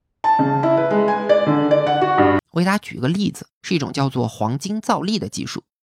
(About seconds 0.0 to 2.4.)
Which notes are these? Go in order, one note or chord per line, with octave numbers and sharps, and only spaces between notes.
A5
C#3
E4
B4
G#3
G#5
D5
D3
D5
F#5
F#4
G2